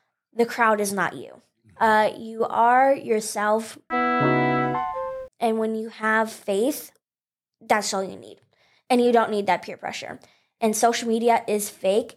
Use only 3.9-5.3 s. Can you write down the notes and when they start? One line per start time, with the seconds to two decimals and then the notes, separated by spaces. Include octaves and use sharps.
3.91 B3 E4 F#5
4.20 C#3 D#4 F#4
4.74 A5 C6
4.95 C5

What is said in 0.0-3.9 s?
the crowd is not you. Uh, you are yourself.